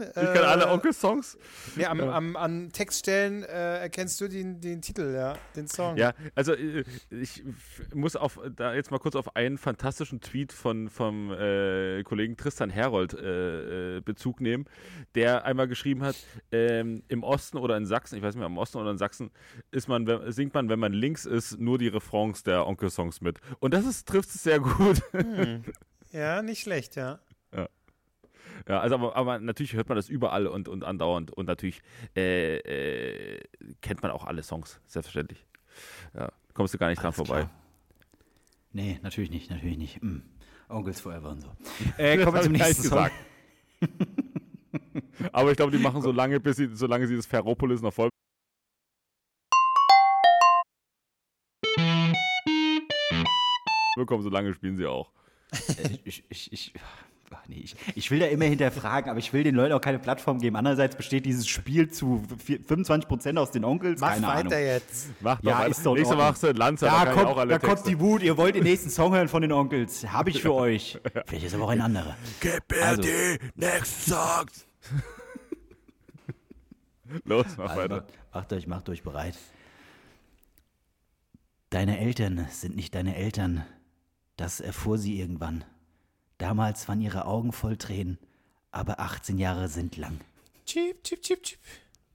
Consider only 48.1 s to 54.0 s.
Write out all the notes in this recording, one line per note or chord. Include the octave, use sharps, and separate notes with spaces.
C6
C#6
G5
F5
C6
A4
E3
F#5
D#4
D5
E2
B5
A5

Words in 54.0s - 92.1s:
bekommen, solange spielen sie auch. Äh, ich, ich, ich, nee, ich, ich will da immer hinterfragen, aber ich will den Leuten auch keine Plattform geben. Andererseits besteht dieses Spiel zu vier- 25% aus den Onkels. Mach keine weiter Ahnung. jetzt. Mach doch Ja, ist doch Nächste machst du Lanza, Da, ich auch kommt, alle da kommt die Wut. Ihr wollt den nächsten Song hören von den Onkels. Habe ich für euch. Vielleicht ist aber auch ein anderer. Gib mir Also. die nächsten Songs. Los, mach Also, weiter. macht, macht euch, macht euch bereit. Deine Eltern sind nicht deine Eltern. Das erfuhr sie irgendwann. Damals waren ihre Augen voll Tränen, aber 18 Jahre sind lang. Chip, chip, chip, chip.